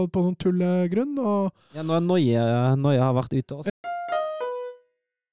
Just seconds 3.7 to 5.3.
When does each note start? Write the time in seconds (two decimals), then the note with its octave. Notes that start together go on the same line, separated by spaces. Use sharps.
3.84 F5
4.08 F5
4.12 D#5
4.40 B4